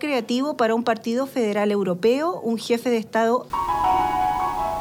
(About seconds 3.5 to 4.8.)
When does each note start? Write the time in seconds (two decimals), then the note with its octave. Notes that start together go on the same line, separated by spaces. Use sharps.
3.53 A#5 C#6
3.68 G#5 B5
3.79 B5
3.84 F#5 A#5
3.99 G#5 B5
4.21 G#5 B5
4.40 C#6
4.44 G#5 B5
4.59 E5 G#5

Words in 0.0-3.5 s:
creativo para un partido federal europeo, un jefe de Estado